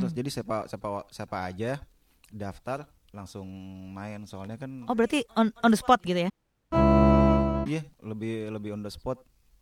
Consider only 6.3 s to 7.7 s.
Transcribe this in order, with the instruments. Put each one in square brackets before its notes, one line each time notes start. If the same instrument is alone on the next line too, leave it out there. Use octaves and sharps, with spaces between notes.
[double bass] C#2 E4